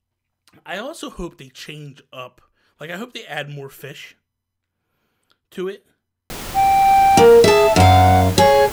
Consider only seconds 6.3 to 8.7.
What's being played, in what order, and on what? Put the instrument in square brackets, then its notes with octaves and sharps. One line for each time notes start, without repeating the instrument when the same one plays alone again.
[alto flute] G5
[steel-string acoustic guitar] A#3
[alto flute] G#4 [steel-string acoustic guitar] E5 A5
[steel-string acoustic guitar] F#2 F5 [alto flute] F#5
[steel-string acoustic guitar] G#4 [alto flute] C#5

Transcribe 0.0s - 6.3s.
I also hope they change up. Like I hope they add more fish to it.